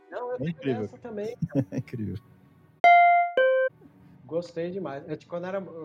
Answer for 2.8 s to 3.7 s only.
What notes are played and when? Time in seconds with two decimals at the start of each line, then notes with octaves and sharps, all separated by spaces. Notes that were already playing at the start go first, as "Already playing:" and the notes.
2.84 F5
3.37 C5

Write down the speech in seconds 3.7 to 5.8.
Gostei demais. Eu, quando, era,